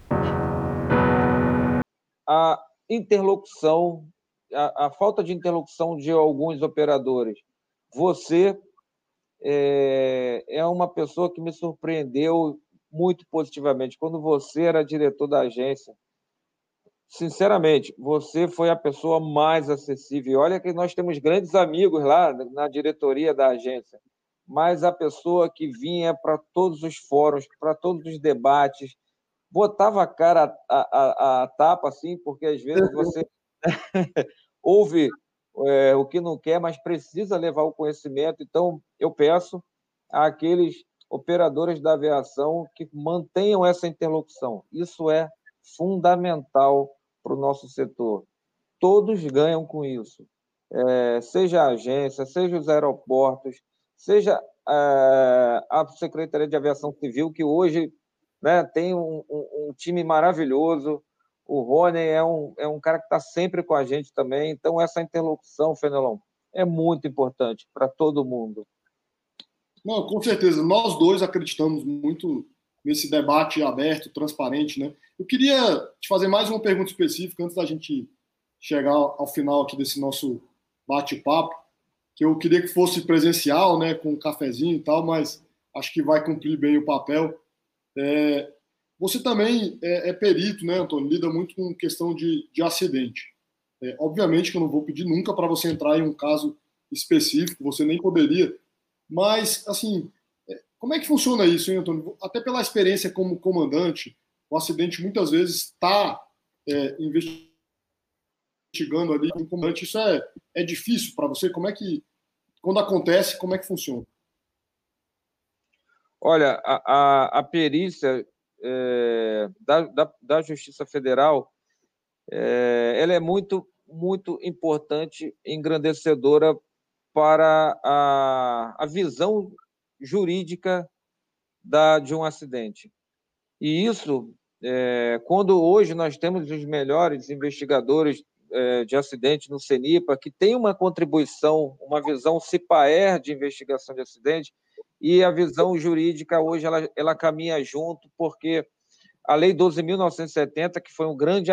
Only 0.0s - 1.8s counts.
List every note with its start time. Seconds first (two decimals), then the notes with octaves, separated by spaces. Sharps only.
0.11 F#1 E2 B2 F#3
0.90 F#1 E2 B2 F#3 B4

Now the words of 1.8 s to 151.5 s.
a interlocução, a, a, falta de interlocução de alguns operadores. Você é, é uma pessoa que me surpreendeu muito positivamente. Quando você era diretor da agência, sinceramente, você foi a pessoa mais acessível. Olha que nós temos grandes amigos lá na diretoria da agência, mas a pessoa que vinha para todos os fóruns, para todos os debates, botava a cara a, a, a tapa, assim, porque às vezes você ouve é, o que não quer, mas precisa levar o conhecimento. Então, eu peço àqueles operadores da aviação que mantenham essa interlocução. Isso é fundamental para o nosso setor. Todos ganham com isso, é, seja a agência, seja os aeroportos, seja é, a Secretaria de Aviação Civil, que hoje né, tem um, um, um, time maravilhoso. O Rony é um, é um cara que está sempre com a gente também. Então, essa interlocução, Fenelon, é muito importante para todo mundo. Não, com certeza. Nós dois acreditamos muito nesse debate aberto, transparente, né? Eu queria te fazer mais uma pergunta específica antes da gente chegar ao final aqui desse nosso bate-papo, que eu queria que fosse presencial, né, com um cafezinho e tal, mas acho que vai cumprir bem o papel. É, Você também é, é, perito, né, Antônio? Lida muito com questão de, de acidente. É, obviamente que eu não vou pedir nunca para você entrar em um caso específico, você nem poderia, mas, assim, é, como é que funciona isso, hein, Antônio? Até pela experiência como comandante, o acidente muitas vezes está é, investigando ali um comandante. Isso é, é difícil para você? Como é que, quando acontece, como é que funciona? Olha, a, a, a perícia é, da, da, da, Justiça Federal, é, ela é muito, muito importante, engrandecedora para a, a visão jurídica da, de um acidente. E isso, é, quando hoje nós temos os melhores investigadores é, de acidente no CENIPA, que tem uma contribuição, uma visão CIPAER de investigação de acidente, e a visão jurídica hoje ela, ela caminha junto, porque a Lei 12.970, que foi um grande